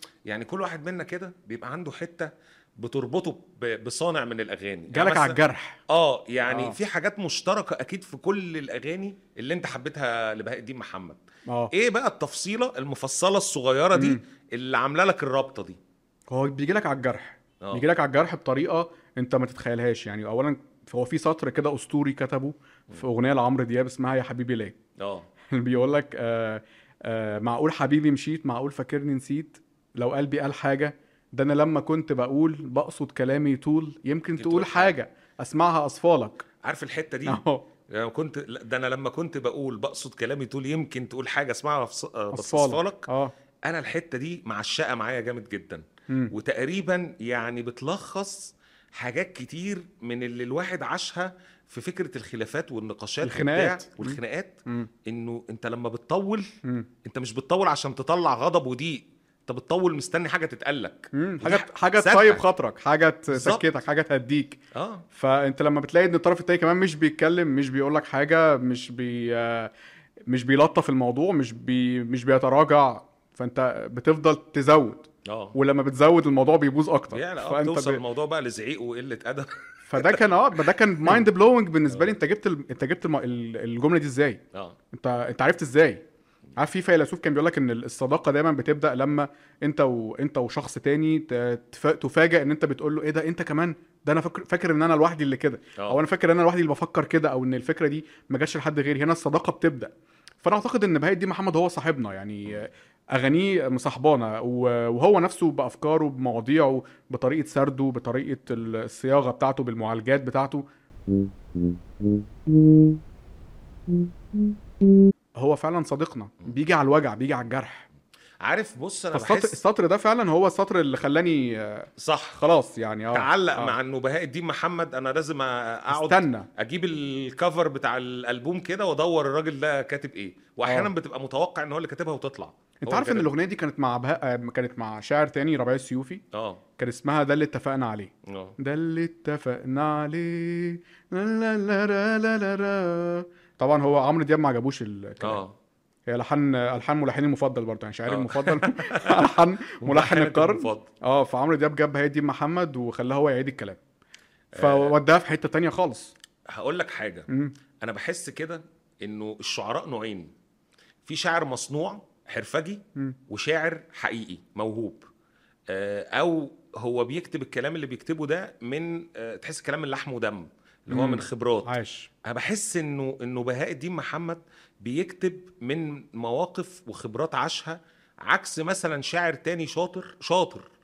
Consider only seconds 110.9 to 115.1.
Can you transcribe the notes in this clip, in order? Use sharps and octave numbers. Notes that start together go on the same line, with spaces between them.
G2
F2
G#2
D#3
F3
G#3
G3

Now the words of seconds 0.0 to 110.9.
يعني كل واحد منا كده بيبقى عنده حتة بتربطه بصانع من الأغاني. يعني جالك مثلا- على الجرح. آه يعني آه. آه. في حاجات مشتركة أكيد في كل الأغاني اللي أنت حبيتها لبهاء الدين محمد. آه. إيه بقى التفصيلة المفصلة الصغيرة دي مم. اللي عاملة لك الرابطة دي؟ هو بيجي لك على الجرح. آه. بيجي لك على الجرح بطريقة أنت ما تتخيلهاش. يعني اولا هو في سطر كده أسطوري كتبه في أغنية لعمرو دياب اسمها يا حبيبي ليه. آه. بيقول لك آه آه معقول حبيبي مشيت معقول فاكرني نسيت. لو قلبي قال حاجة ده أنا لما كنت بقول بقصد كلامي طول يمكن تقول حاجة. أسمعها أصفالك. عارف الحتة دي؟ أهو. يعني كنت ده أنا لما كنت بقول بقصد كلامي طول يمكن تقول حاجة أسمعها آه، أصفالك. آه. أنا الحتة دي معشقة معايا جامد جدا. مم. وتقريبا يعني بتلخص حاجات كتير من اللي الواحد عاشها في فكرة الخلافات والنقاشات الخناقات. والخناقات. إنه أنت لما بتطول مم. أنت مش بتطول عشان تطلع غضب وضيق انت بتطول مستني حاجة. ودي حاجة حاجة. تطيب خاطرك حاجة. تسكتك حاجة تهديك. آه. فانت لما بتلاقي ان الطرف التاني كمان مش بيتكلم مش بيقول لك حاجة مش بي آه، مش بيلطف الموضوع مش بي مش بيتراجع فانت بتفضل تزود. آه. ولما بتزود الموضوع بيبوظ أكتر. يعني آه فأنت توصل ب... الموضوع بقى لزعيق وقلة أدب. فده كان آه ده كان mind blowing بالنسبة لي. انت جبت ال... انت جبت الم... الجملة دي إزاي؟ آه. انت انت عرفت إزاي؟ عارف في فيلسوف كان بيقول لك إن الصداقة دايما بتبدأ لما أنت وانت وشخص تاني. تفاجئ إن أنت بتقول له إيه ده؟ أنت كمان؟ ده أنا فاكر فاكر إن أنا لوحدي اللي كده. آه. أو أنا فاكر إن أنا لوحدي اللي بفكر كده أو إن الفكرة دي ما جاتش لحد غيري. هنا الصداقة بتبدأ. فأنا أعتقد إن بهاء الدين محمد هو صاحبنا. يعني أغانيه مصاحبانا. وهو نفسه بأفكاره بمواضيعه بطريقة سرده بطريقة الصياغة بتاعته بالمعالجات بتاعته